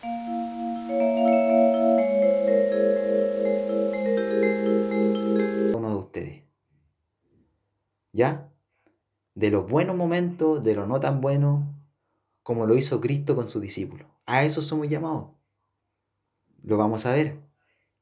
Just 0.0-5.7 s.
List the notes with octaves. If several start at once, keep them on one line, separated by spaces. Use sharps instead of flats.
A#3 F5
E4
A#3
E4
C#5
A#3 E5
F5
E4 C#5
E5
A#3
E4
G#3 C#5
E4 C5
G#3 A#4
E4 G#4
G#3 A#4
E4
G#3
E4
G#3 C5
A#4
E4 G4
G#4
G#3
E4
G#3
E4
G#4
G#3 G4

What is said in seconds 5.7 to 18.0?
uno de ustedes. ¿Ya? De los buenos momentos, de los no tan buenos, como lo hizo Cristo con sus discípulos. A eso somos llamados. Lo vamos a ver.